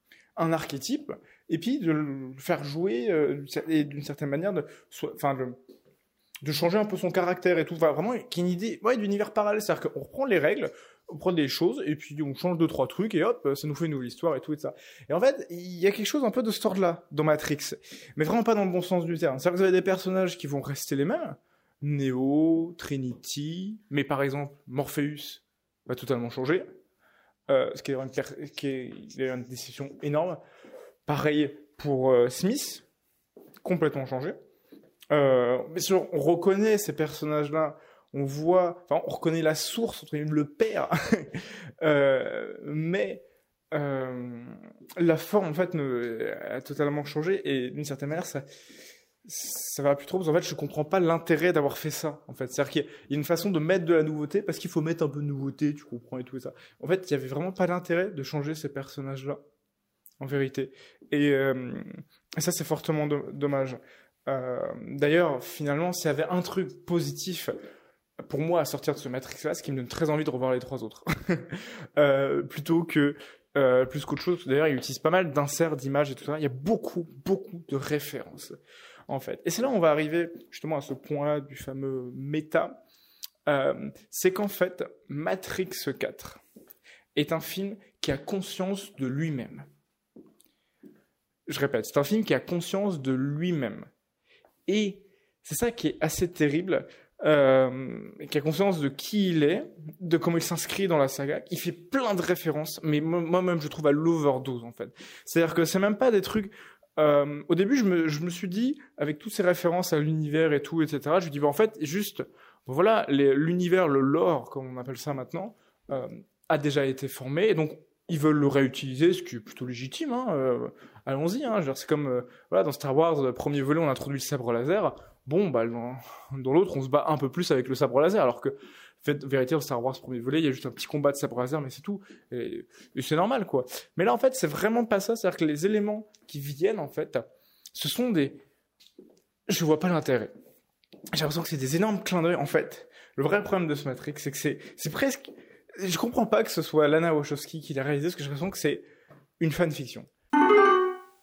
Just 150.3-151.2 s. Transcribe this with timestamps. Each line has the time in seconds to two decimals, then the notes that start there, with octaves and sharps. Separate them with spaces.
150.33 D4
150.41 F#4
150.49 G#4
150.57 G4
150.65 F#4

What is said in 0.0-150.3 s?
un archétype et puis de le faire jouer euh, et d'une certaine manière de enfin de, de changer un peu son caractère et tout. Enfin, vraiment qui une idée ouais d'univers parallèle. C'est-à-dire qu'on reprend les règles on prend des choses et puis on change deux trois trucs et hop ça nous fait une nouvelle histoire et tout et ça. Et en fait il y a quelque chose un peu de ce là dans Matrix mais vraiment pas dans le bon sens du terme. C'est-à-dire que vous avez des personnages qui vont rester les mêmes. Neo Trinity mais par exemple Morpheus va totalement changer euh, ce qui est une, qui est une décision énorme. Pareil pour euh, Smith, complètement changé. Euh, mais sûr, on reconnaît ces personnages-là, on voit, enfin, on reconnaît la source, entre le père, euh, mais euh, la forme en fait a totalement changé. Et d'une certaine manière ça ça va plus trop parce qu'en fait je comprends pas l'intérêt d'avoir fait ça en fait c'est à dire qu'il y a une façon de mettre de la nouveauté parce qu'il faut mettre un peu de nouveauté tu comprends et tout ça en fait il y avait vraiment pas d'intérêt de changer ces personnages là en vérité. Et, euh, ça, c'est fortement dommage. Euh, D'ailleurs, finalement, s'il y avait un truc positif pour moi à sortir de ce Matrix-là, ce qui me donne très envie de revoir les trois autres, euh, plutôt que euh, plus qu'autre chose. D'ailleurs, il utilise pas mal d'inserts d'images et tout ça. Il y a beaucoup, beaucoup de références, en fait. Et c'est là où on va arriver justement à ce point-là du fameux méta. Euh, c'est qu'en fait, Matrix 4 est un film qui a conscience de lui-même je répète, c'est un film qui a conscience de lui-même. Et c'est ça qui est assez terrible, euh, qui a conscience de qui il est, de comment il s'inscrit dans la saga. Il fait plein de références, mais moi-même je trouve à l'overdose en fait. C'est-à-dire que c'est même pas des trucs. Euh, au début, je me, je me suis dit, avec toutes ces références à l'univers et tout, etc., je me dis, bah, en fait, juste, voilà, l'univers, le lore, comme on appelle ça maintenant, euh, a déjà été formé, et donc ils veulent le réutiliser, ce qui est plutôt légitime. Hein, euh, allons-y. Hein, c'est comme euh, voilà dans Star Wars, le premier volet, on introduit le sabre laser. Bon, bah dans, dans l'autre, on se bat un peu plus avec le sabre laser, alors que fait vérité dans Star Wars premier volet, il y a juste un petit combat de sabre laser, mais c'est tout. Et, c'est normal, quoi. Mais là, en fait, c'est vraiment pas ça. C'est-à-dire que les éléments qui viennent, en fait, ce sont des. Je vois pas l'intérêt. J'ai l'impression que c'est des énormes clins d'œil. En fait, le vrai problème de ce Matrix, c'est que c'est c'est presque je comprends pas que ce soit Lana Wachowski qui l'a réalisé, parce que j'ai l'impression que c'est une fanfiction.